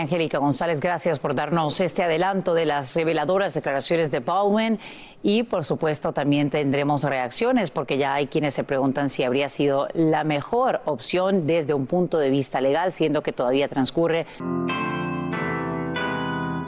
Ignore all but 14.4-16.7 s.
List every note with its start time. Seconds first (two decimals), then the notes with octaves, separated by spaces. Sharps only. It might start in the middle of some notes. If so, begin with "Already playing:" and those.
Already playing: F2 C3 F3
14.69 F2 D3 A3 C5
15.33 E2 C3 E3 A3
15.96 E2 C3 G#3 B4